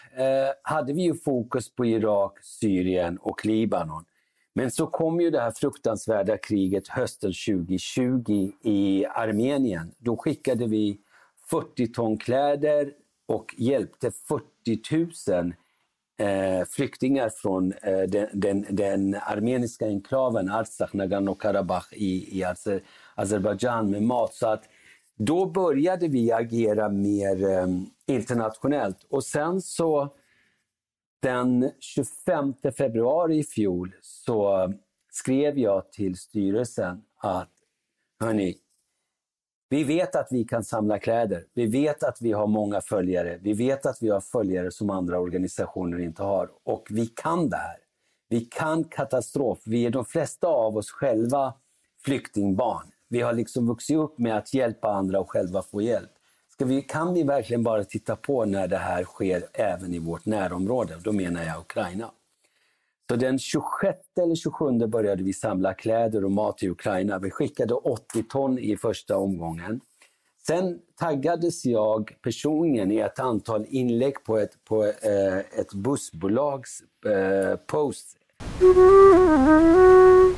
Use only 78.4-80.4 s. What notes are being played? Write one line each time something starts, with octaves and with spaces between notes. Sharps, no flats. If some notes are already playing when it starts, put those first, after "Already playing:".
F#4
F#4
G4
E4
F#4
D#4
C4
D#4
E4
F#4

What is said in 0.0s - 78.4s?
eh, hade vi ju fokus på Irak, Syrien och Libanon. Men så kom ju det här fruktansvärda kriget hösten 2020 i Armenien. Då skickade vi 40 ton kläder och hjälpte 40 000 eh, flyktingar från eh, den, den, den, armeniska enklaven Artsakh, Nagorno-Karabach i, i Azer, Azerbajdzjan med mat. Så att då började vi agera mer eh, internationellt och sen så den 25 februari i fjol så skrev jag till styrelsen att hörni, vi vet att vi kan samla kläder. Vi vet att vi har många följare. Vi vet att vi har följare som andra organisationer inte har. Och vi kan det här. Vi kan katastrof. Vi är de flesta av oss själva flyktingbarn. Vi har liksom vuxit upp med att hjälpa andra och själva få hjälp. Ska vi, kan vi verkligen bara titta på när det här sker även i vårt närområde? Då menar jag Ukraina. Så den 26 eller 27 började vi samla kläder och mat till Ukraina. Vi skickade 80 ton i första omgången. Sen taggades jag personligen i ett antal inlägg på ett, på, eh, ett bussbolags eh, post